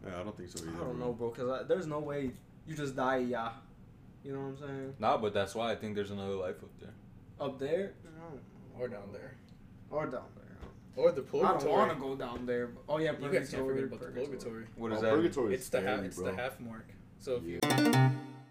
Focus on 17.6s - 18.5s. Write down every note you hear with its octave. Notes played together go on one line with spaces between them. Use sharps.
D3
C3
D4
A#3
C3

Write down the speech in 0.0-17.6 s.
Yeah, I don't think so either. I don't know, bro. Because there's no way you just die, yeah. You know what I'm saying? nah, but that's why I think there's another life up there. Up there, or down there, or down there. or the I don't want to go down there. but- Oh yeah, You guys can't forget about the purgatory. What is Oh, that? Purgatory is It's the half. It's bro. the half mark. So if you Yeah.